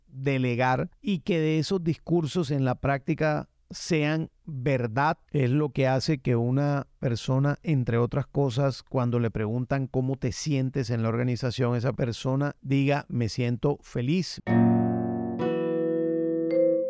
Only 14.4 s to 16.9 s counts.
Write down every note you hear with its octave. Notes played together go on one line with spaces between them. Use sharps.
F#2 A#2 F#3 A#3
E3 F#4
C5